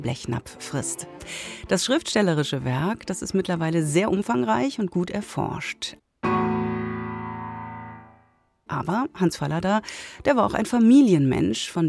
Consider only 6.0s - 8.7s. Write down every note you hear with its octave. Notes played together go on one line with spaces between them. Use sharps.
E2 A2 F#4 C#6 D#7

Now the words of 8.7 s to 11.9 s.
Aber Hans Fallada, der war auch ein Familienmensch, von